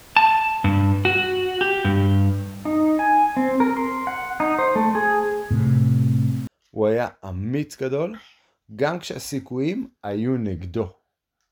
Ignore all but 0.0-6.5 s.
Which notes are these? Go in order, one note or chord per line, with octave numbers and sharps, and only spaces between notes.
A5
G2
F#4
G4
G2
D#4
G#5
C4
A#4
C6
F#5
D#4
C5
A3
G#4
A2 C3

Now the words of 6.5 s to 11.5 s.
הוא היה אמיץ גדול, גם כשהסיכויים היו נגדו.